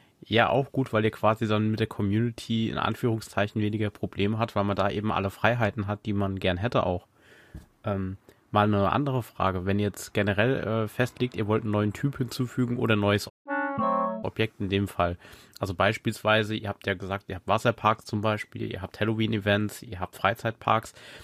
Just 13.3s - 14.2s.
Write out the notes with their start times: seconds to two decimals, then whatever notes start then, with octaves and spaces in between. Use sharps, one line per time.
13.48 C#4 D4
13.79 F#3 A3 C4 E5 C#6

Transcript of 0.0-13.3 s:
ja auch gut, weil ihr quasi dann mit der Community in Anführungszeichen weniger Probleme hat, weil man da eben alle Freiheiten hat, die man gern hätte auch. Ähm, mal eine andere Frage. Wenn ihr jetzt generell äh, festlegt, ihr wollt einen neuen Typ hinzufügen oder ein neues